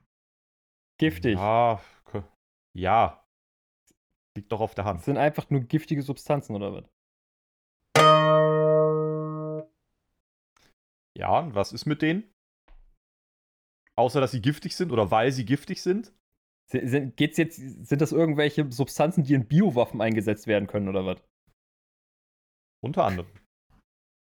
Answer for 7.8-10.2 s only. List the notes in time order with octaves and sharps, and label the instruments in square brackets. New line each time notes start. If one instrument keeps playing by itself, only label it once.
[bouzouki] D#3 D#5